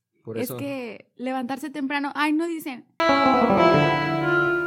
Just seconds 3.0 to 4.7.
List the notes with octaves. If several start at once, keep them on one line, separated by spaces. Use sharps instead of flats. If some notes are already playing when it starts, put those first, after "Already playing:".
Already playing: E4
C#4
C4
B3
A#3
G3
F3 E4
D3
F4